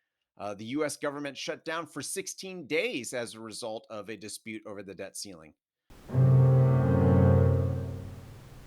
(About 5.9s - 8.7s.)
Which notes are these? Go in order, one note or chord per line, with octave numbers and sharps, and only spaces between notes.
F#2 A2 C3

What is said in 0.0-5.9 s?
Uh, the US government shut down for 16 days as a result of a dispute over the debt ceiling.